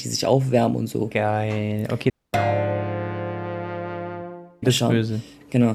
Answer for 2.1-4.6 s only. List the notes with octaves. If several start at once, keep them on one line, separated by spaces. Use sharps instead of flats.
G#2 D3 F3 F5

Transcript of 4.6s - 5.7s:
das ist böse. Genau.